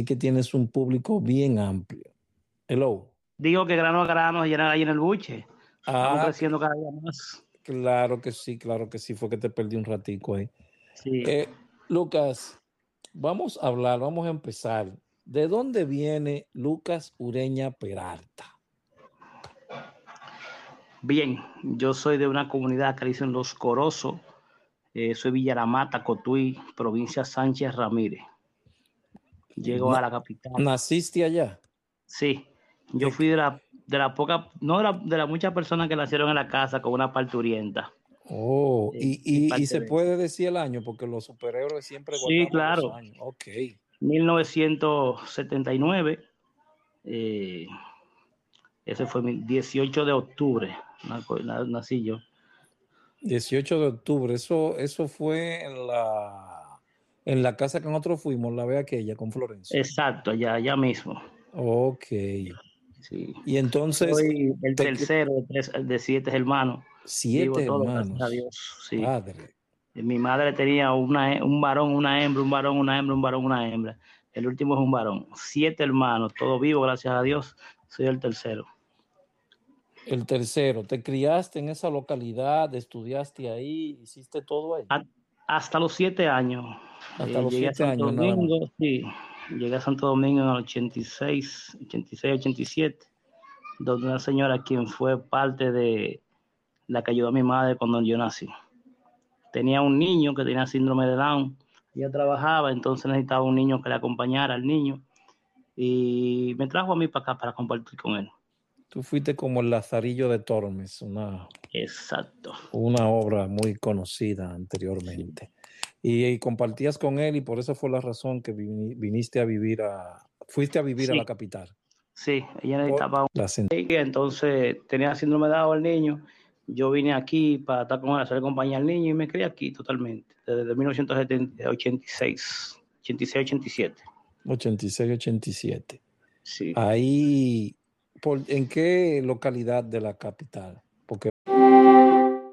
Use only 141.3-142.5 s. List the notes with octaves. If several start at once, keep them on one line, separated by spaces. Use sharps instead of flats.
C4 G4